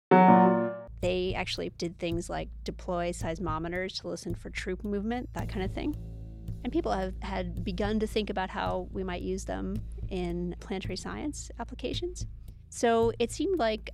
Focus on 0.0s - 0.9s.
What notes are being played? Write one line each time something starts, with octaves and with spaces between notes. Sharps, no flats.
F#3
A#2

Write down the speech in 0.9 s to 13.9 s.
they actually did things like deploy seismometers to listen for troop movement, that kind of thing. And people have had begun to think about how we might use them in planetary science applications. So it seemed like